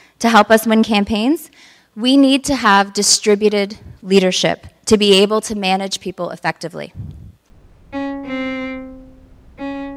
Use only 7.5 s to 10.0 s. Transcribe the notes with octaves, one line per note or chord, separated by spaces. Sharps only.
C#4
C4
C#4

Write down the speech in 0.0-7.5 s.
to help us win campaigns, we need to have distributed leadership to be able to manage people effectively.